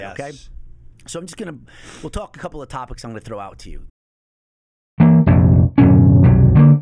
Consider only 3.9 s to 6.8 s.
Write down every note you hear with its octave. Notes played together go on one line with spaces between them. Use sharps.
E3 A#3
F1 A#1 F2
D1 F#2 B2 C#4
F1 B1 C3 F#3
D3 A3 A#3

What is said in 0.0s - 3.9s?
Yes. Okay. So I'm just gonna we'll talk a couple of topics I'm gonna throw out to you.